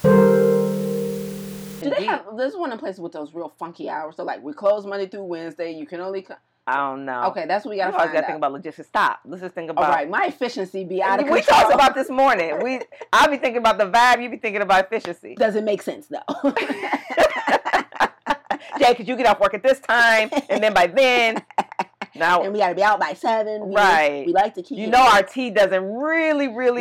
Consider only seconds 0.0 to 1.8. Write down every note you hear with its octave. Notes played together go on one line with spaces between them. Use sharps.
D#3 G3 A4 A#4 C5